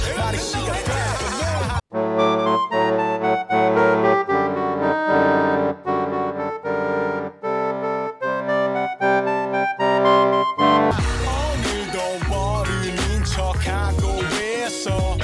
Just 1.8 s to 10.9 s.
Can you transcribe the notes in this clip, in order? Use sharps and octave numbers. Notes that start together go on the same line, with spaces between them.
A2 F#3 A3
D6
D6
C6
A2 F#3 A3 A#5
A5
F#5
A2 F#3 A3 F#5
A#4
G4
F#2 D3 G3 G4
F#4
D#4
F#2 D3 G3
F#2 D3 G3 F#4
F#4
A4
F#2 D3 G3 A#4
C3 G3 A4
A4
C3 G3 C5
D5
F#5
C3 G3 G5
A5
G5
C3 G3 A#5
C6
C6
G2 D3 A3 C6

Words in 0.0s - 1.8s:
말이 시간 됐어